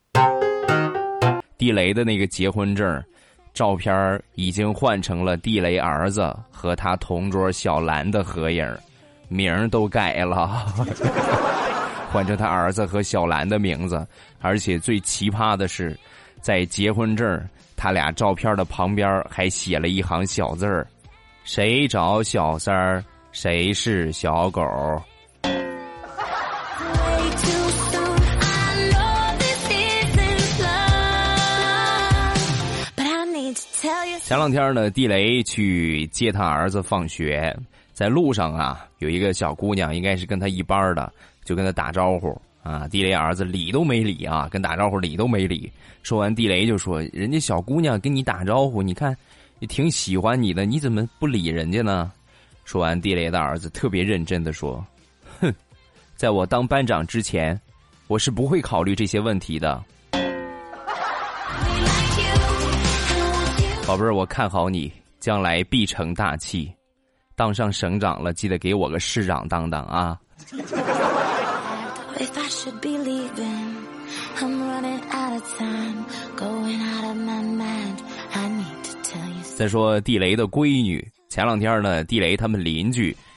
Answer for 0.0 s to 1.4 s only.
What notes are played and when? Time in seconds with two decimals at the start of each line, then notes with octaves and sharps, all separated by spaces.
0.15 C3 G4
0.41 G#4
0.63 G4
0.68 D#3 F#4
0.95 G4
1.22 B2 F4